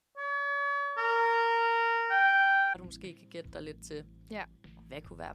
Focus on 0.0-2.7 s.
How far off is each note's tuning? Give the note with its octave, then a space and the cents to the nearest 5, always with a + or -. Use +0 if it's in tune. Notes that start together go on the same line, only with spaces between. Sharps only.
C#5 +40
A#4 -15
G5 -5